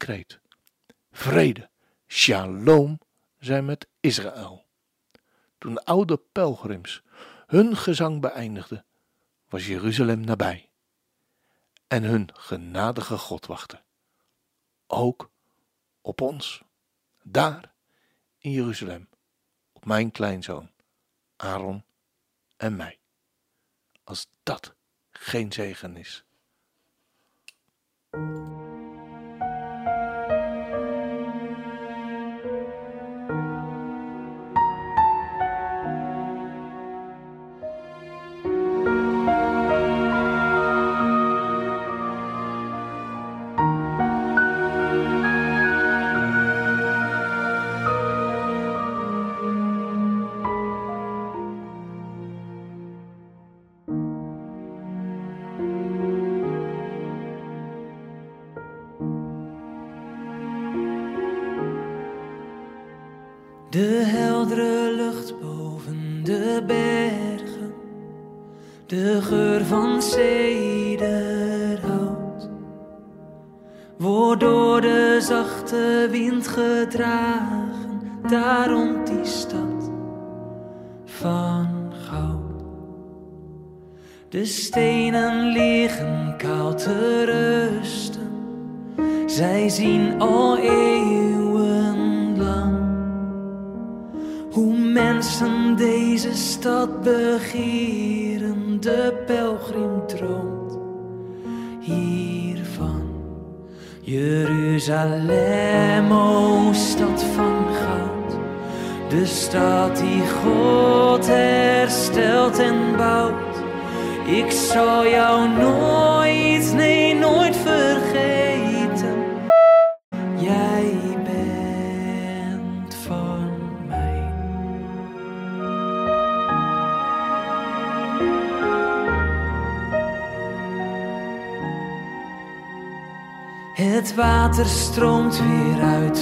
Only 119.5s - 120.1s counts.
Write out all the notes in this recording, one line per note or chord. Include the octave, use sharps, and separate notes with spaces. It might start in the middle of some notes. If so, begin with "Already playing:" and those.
Already playing: E5